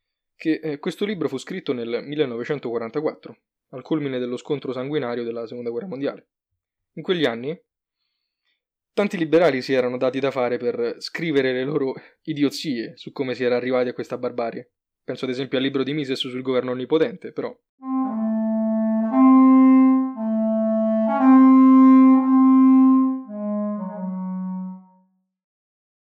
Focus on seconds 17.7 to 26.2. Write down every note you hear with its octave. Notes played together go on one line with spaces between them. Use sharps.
C4
G#3
A3
A3
C4
A3
C#4
C4
C#4
C4
G#3
F#3
G#3
F#3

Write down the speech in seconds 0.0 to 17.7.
che eh, questo libro fu scritto nel 1944, al culmine dello scontro sanguinario della Seconda Guerra Mondiale. In quegli anni tanti liberali si erano dati da fare per scrivere le loro idiozie su come si era arrivati a questa barbarie. Penso ad esempio al libro di Mises sul governo onnipotente, però